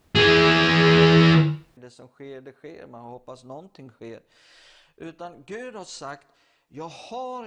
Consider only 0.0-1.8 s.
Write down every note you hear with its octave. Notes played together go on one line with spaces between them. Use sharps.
E3 G#4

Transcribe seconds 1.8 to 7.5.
Det som sker, det sker. Man hoppas någonting sker. Utan Gud har sagt, jag har